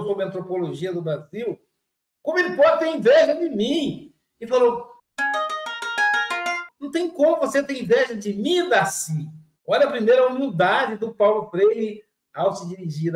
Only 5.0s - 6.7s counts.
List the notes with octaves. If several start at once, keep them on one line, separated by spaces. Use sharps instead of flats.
C#4
D#5
D#5
A#4
A#4
G#5
A#4
F4
F5